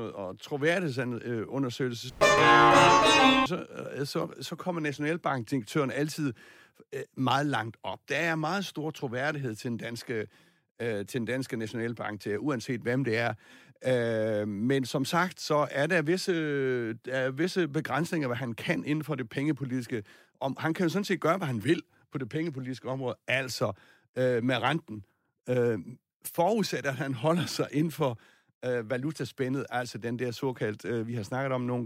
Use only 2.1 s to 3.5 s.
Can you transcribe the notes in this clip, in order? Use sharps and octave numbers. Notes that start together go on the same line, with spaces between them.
G#3 D5
A#2 D3
A2 F3 C#4
A4
D#4 A4
C4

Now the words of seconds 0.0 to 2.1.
noget, og troværdighedsundersøgelse,